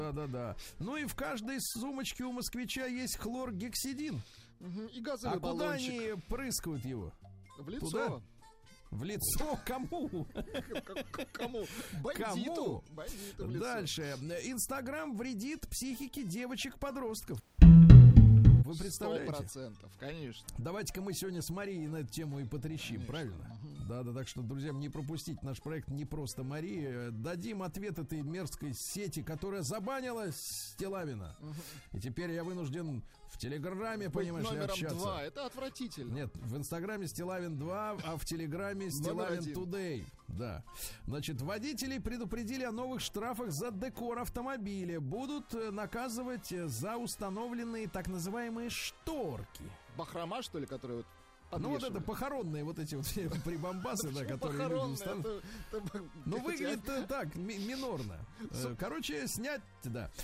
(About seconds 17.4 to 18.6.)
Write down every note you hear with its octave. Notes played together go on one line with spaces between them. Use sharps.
E3
B2
A2
B2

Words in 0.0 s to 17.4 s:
Да, да, да. Ну и в каждой сумочке у москвича есть хлоргексидин. Мгм, И газовый А куда баллончик. они прыскают его? В лицо. Туда? В лицо кому? Кому? Бандиту. Кому? Бандиту в лицо. Дальше. Инстаграм вредит психике девочек-подростков.